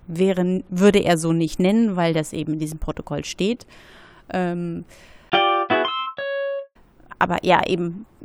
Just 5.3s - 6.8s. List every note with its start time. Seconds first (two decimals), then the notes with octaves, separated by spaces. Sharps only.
5.33 F4 G4 D5 G5
5.70 B3 E4 F#4 G#4
5.85 C6 E6
6.18 C#5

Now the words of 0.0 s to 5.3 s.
wäre, würde er so nicht nennen, weil das eben in diesem Protokoll steht. Ähm,